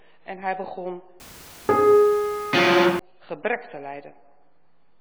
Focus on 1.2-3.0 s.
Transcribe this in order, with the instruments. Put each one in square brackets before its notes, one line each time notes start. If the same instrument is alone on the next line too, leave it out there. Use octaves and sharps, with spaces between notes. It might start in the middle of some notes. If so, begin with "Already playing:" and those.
[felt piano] G#4
[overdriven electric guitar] F3 F#3